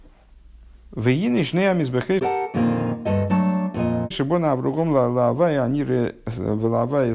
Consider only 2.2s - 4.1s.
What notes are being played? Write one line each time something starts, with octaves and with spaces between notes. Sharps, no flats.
G4 A4 A#4 C5 F#5 A5
F2 A#2 D3 D#3 A#3 C4
D2 G2 A4 D#5
F#3 A3 D4 A5
F2 A#2 D#5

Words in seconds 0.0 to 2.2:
Вегины шнея мизбехей